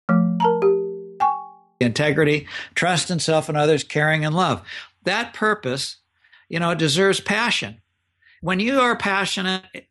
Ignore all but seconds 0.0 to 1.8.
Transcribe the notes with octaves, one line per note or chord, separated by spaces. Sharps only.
F3 A3
A#4 A5 A#5
G4
G5 G#5 C#6